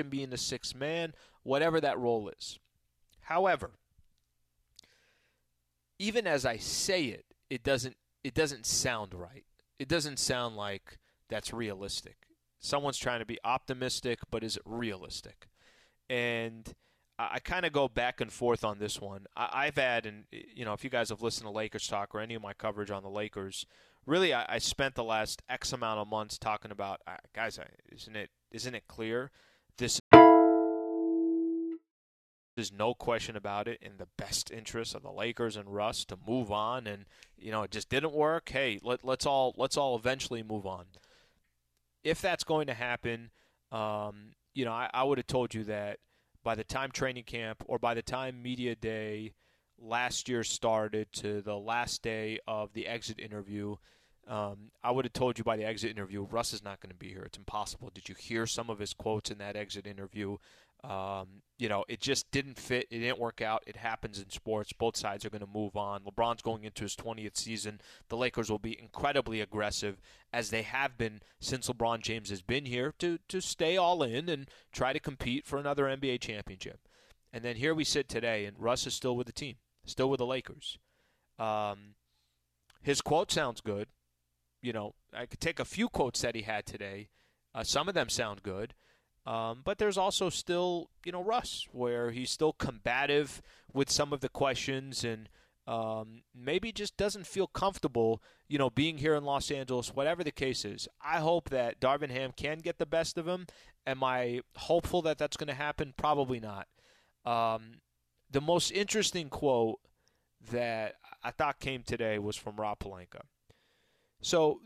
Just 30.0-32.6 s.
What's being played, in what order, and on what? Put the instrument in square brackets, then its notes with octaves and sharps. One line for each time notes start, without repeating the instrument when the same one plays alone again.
[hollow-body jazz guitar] E4 A4 F5 B5